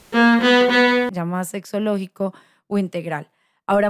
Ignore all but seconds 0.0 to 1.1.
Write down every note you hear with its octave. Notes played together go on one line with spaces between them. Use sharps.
A#3
B3
B3